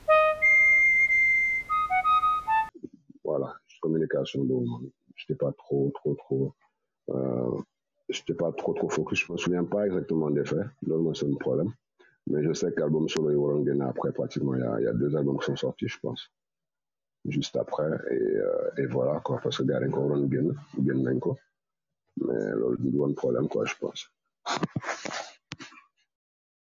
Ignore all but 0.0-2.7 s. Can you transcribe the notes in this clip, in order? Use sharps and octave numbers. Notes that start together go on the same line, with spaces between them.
D#5
C7
C7
D#6
F#5
D#6
D#6
A5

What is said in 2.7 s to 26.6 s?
voilà communication boobu moom j'étais pas trop trop trop euh, j'étais pas trop trop focus. Je me souviens pas exactement des faits. Loolu mooy seen problème. Mais je sais qu'album solo yi waroon après pratiquement. Il y a il y a deux albums qui sont sortis je pense juste après et euh, et voilà quoi parce que waroon génn génn nañ ko mais loolu du woon problème quoi je pense.